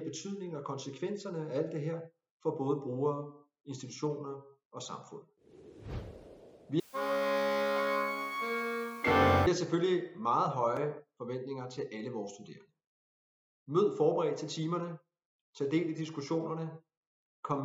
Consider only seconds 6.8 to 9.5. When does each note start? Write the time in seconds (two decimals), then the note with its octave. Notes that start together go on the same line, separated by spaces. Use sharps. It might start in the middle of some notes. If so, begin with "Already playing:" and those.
6.95 G#3 C#4
7.76 C#6
8.42 A#3
9.04 F#1 G3 B3 C4 D4 A4 C7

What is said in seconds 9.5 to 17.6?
har selvfølgelig meget høje forventninger til alle vores studerende. Mød forberedt til timerne, tag del i diskussionerne, kom